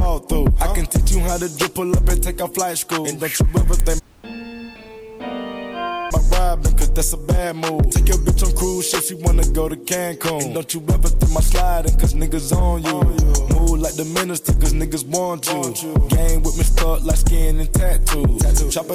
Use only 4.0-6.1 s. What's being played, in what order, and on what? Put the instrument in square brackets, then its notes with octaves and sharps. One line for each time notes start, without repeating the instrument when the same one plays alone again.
[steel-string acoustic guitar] A#3 [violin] A5
[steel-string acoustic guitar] A3
[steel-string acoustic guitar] G3 A#4 F5 [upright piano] B3 [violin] D5 D#5
[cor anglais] F4 [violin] G6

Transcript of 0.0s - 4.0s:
walkthrough. I can teach you how to drip, pull up and take a flight school. And don't you ever think